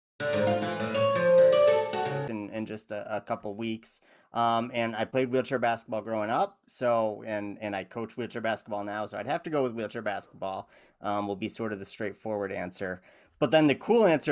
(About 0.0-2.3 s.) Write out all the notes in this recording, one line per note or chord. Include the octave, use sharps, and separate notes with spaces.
D3
G#2
F4
E3
A2
C#5
F3
D3
D5
A4
F#4
C#3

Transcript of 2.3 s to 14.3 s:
in, in just a, a couple weeks um, and i played wheelchair basketball growing up so and and i coach wheelchair basketball now so i'd have to go with wheelchair basketball um, will be sort of the straightforward answer. But then the cool answer